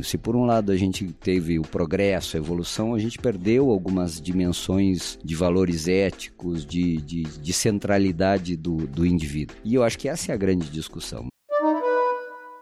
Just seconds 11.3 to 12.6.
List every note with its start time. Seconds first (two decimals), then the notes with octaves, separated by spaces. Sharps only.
11.51 D5
11.61 D#4
11.72 E4
11.82 B4